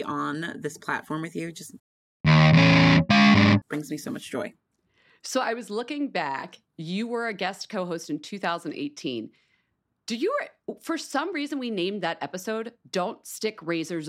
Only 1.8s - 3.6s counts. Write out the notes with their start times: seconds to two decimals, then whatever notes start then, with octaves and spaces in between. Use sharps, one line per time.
2.26 D#2
2.53 E2 C#4
3.10 G#3 F5
3.34 G#2 D4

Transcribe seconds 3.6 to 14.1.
brings me so much joy. So I was looking back. You were a guest co host in 2018. Do you, for some reason, we named that episode Don't Stick Razors